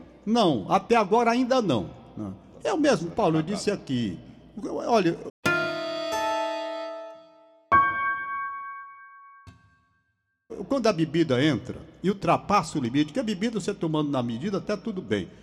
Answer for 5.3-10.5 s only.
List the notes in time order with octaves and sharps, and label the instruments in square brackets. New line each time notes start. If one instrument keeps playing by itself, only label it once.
[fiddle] D#4 E5 [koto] F4
[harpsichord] A4
[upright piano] C#6 G6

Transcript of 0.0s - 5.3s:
não, até agora ainda não. não. Eu mesmo, Paulo, eu disse aqui. Olha,